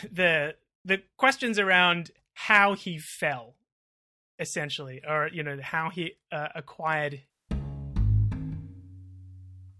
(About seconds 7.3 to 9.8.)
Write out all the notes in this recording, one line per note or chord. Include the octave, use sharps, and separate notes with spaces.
C#2
G#1
D#3 C4
F#2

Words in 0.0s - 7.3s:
the the questions around how he fell, essentially, or you know how he uh, acquired